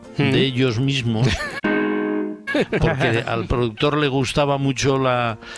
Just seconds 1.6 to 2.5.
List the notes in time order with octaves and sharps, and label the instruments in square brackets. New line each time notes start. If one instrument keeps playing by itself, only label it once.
[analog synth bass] G#3 [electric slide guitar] D#4 F#4 G#4